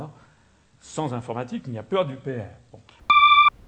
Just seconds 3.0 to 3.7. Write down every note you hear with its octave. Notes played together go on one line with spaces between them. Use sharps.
D6